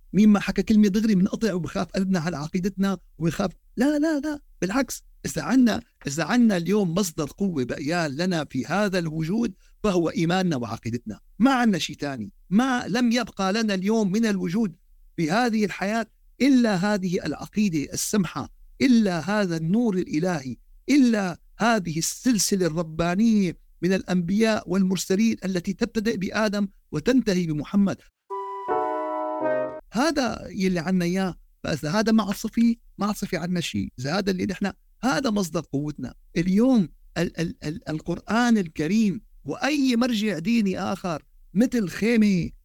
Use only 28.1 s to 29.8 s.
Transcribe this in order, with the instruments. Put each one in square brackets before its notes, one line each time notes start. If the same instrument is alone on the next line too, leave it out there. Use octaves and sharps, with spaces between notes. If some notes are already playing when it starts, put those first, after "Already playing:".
[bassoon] G4 [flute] B5
[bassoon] D#4 [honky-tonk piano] F#4 A4
[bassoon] C3 [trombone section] D#4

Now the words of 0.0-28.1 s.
مين ما حكى كلمة دغري بنقطع وبخاف قلبنا على عقيدتنا ويخاف لا لا لا. بالعكس إذا عنا إذا عنا اليوم مصدر قوة بقيان لنا في هذا الوجود فهو إيماننا وعقيدتنا. ما عنا شيء ثاني. ما لم يبقى لنا اليوم من الوجود في هذه الحياة إلا هذه العقيدة السمحة إلا هذا النور الإلهي إلا هذه السلسلة الربانية من الأنبياء والمرسلين التي تبتدئ بآدم وتنتهي بمحمد.